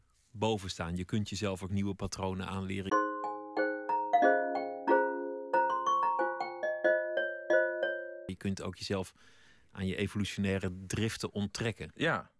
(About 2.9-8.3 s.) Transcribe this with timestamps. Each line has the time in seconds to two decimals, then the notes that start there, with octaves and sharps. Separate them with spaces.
2.91 D#4 G#4 C5 C6
3.24 G#5
3.57 D#4 G#4 C5 G5
3.89 A#5
4.13 F5
4.22 C#4 F4 G#4 C5 D#5
4.55 G5
4.87 C#4 F4 G#4 C5 A#5
5.53 F4 C5 A#5
5.70 C6
5.86 C#6
6.03 A#5
6.19 F4 C5 G#5
6.40 G5
6.63 D#5
6.84 F4 C5 D#5
7.17 C#5
7.50 F4 C5 D#5
7.83 C#5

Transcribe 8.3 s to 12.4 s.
Je kunt ook jezelf aan je evolutionaire driften onttrekken. Ja.